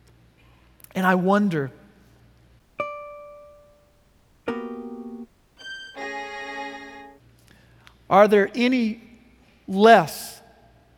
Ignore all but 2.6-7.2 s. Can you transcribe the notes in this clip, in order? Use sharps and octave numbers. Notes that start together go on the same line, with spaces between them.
D5
A#3 B3 F#4 G4 A#4 B4
G6
A3 C#4 G#4 G#5 A#6